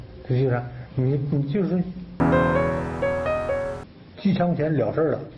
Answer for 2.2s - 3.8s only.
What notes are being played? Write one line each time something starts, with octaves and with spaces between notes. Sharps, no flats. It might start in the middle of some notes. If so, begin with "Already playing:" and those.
Already playing: E1 E2 C#3 E3
C5
C#5
C#5
D#5
C#5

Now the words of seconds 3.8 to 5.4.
一千块钱了事儿了，